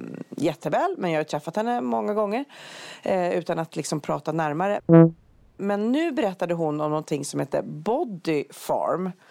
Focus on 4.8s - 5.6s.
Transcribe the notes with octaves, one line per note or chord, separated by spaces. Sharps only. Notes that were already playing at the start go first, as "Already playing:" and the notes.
E3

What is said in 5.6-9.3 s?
Men nu berättade hon om någonting som heter Body Farm